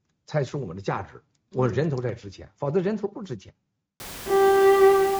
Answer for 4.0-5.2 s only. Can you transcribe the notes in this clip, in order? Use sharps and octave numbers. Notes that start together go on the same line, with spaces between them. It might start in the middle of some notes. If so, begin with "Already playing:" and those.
G4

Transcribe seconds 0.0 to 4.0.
才是我们的价值，我人头才值钱，否则人头不值钱，